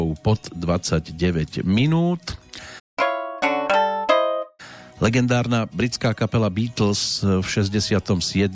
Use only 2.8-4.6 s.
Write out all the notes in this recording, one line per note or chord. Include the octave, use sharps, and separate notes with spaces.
E4 F4 C#5
D3 C#4 F#4
G3 A4
E4 C5 D#5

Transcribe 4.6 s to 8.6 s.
Legendárna britská kapela Beatles v 67.